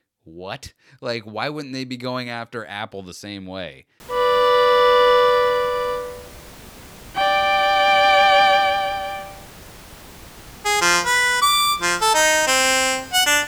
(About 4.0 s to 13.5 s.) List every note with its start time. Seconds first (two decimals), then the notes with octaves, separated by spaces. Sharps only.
4.11 B4 D5
7.16 D5 G5
10.65 G#4
10.82 F3
11.05 B4
11.42 D6
11.82 F3
12.01 A4
12.15 D#4
12.47 C4
13.13 F#5
13.26 D4